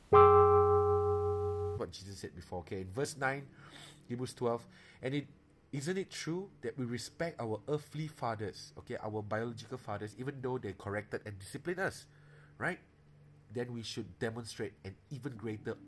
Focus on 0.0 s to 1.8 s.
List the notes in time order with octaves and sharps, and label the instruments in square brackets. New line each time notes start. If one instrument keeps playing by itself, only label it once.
[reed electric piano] F#2 G#4 G5 C6 D6 E6